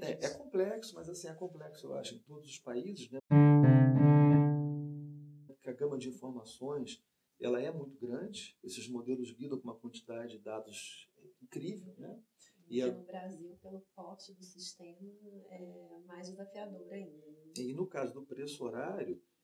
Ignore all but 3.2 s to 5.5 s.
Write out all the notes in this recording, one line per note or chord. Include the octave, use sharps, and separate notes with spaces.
D3
C3
D3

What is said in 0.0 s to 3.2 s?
É, é, complexo, mas assim, é complexo, eu acho, em todos os países, né?